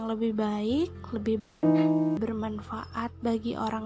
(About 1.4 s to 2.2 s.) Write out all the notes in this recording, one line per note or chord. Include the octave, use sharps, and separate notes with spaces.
E3 D#4